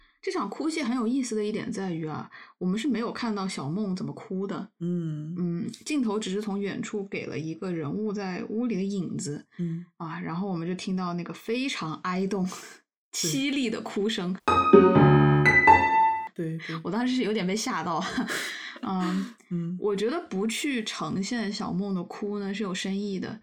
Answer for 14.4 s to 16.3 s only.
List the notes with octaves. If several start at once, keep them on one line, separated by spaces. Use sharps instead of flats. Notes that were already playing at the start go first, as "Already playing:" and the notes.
D#6
F#3
D2
B6
A5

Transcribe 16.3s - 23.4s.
对对，我当时是有点被吓到。嗯嗯我觉得不去呈现小梦的哭呢是有深意的。